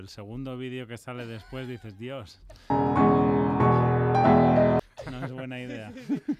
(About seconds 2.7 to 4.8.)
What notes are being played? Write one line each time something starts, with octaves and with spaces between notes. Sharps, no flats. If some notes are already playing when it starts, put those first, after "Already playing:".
Already playing: E1 E2 C#3 G#3 G#5 A#5
E1 E2 C#3 G#3 C#6
E1 E2 B2 G#3 C#6
G5
E1 E2 B2 G#3 E5
D#5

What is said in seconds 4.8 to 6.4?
no es buena idea.